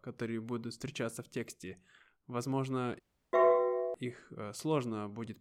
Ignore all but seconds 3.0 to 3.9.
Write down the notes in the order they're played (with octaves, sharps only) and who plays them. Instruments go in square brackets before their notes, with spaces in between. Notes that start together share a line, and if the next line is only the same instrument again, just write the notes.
[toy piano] F#4 B4 E5 G5 C#6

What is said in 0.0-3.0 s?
которые будут встречаться в тексте. Возможно,